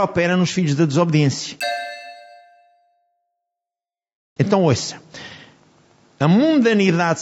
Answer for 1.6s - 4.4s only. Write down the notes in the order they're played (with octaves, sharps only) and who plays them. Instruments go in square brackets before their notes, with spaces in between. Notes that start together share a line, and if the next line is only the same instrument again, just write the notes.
[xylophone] D5 F5 G6 E7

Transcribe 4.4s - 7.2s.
Então ouça. A mundanidade